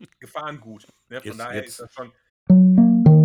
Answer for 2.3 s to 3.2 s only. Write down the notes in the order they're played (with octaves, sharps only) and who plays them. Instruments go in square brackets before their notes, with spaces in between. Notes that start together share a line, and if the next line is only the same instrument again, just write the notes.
[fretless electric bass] F#3
A#3
D#3